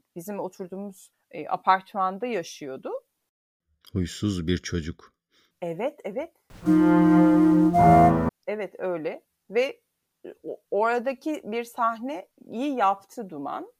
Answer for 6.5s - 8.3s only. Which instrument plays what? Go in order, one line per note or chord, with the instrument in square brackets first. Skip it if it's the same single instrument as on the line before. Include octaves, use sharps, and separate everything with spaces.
[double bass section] F3 [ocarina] D#4
[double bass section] E2 A2 [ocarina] F5